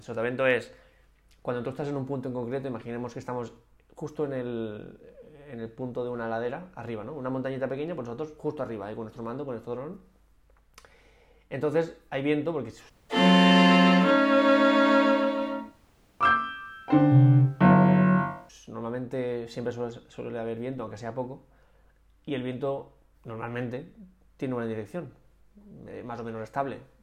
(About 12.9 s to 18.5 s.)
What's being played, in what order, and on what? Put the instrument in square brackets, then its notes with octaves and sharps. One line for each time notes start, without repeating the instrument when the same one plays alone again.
[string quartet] F#3 C4 F4 A4
A3 C#4 D#4
[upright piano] D6 E6 G6
D3 C5 G5
[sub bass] C3
[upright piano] G1 E4 [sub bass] F#3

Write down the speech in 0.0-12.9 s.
Sotavento es cuando tú estás en un punto en concreto, imaginemos que estamos justo en el, en el punto de una ladera, arriba, ¿no? Una montañita pequeña, pues nosotros justo arriba, con nuestro mando, con nuestro dron. Entonces hay viento, porque